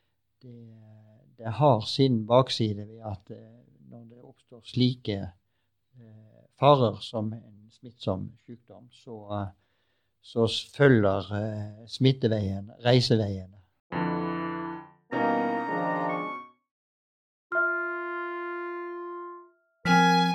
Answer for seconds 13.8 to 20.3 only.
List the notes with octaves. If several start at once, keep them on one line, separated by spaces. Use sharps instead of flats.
F2 D3 E3
B2 E3 G3 A#3 B3 C#4 D#4 A#5
D#3 F3 G#3 D4
C#6
F4 E5 F6
F3 C4 A#4 G#5 F6 B6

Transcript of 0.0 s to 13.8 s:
det, det har sin bakside ved at når det oppstår slike farer som en smittsom sykdom, så, eh, så følger eh, smitteveien reiseveiene.